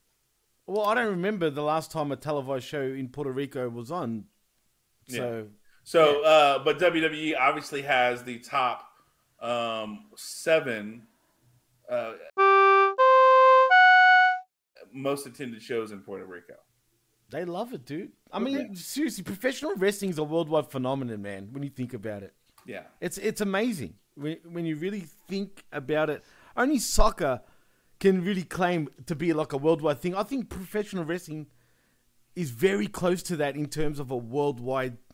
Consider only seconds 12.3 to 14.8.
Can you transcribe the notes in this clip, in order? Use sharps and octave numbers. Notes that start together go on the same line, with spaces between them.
G4
C5
F#5